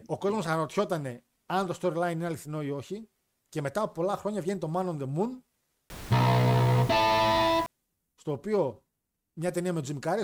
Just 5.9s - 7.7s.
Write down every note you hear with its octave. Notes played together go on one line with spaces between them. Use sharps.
B1
E4 A5